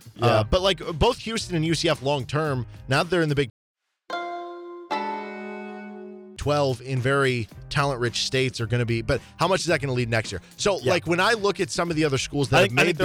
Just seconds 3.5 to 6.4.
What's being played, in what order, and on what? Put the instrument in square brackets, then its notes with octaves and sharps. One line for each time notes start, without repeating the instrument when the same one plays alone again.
[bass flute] F4 [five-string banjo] C5 F5
[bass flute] G#3 [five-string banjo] D4 A4 B5 [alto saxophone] F#4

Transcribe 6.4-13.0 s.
12 in very talent rich states are going to be, but how much is that going to lead next year? So, Yeah. like when I look at some of the other schools that I have made the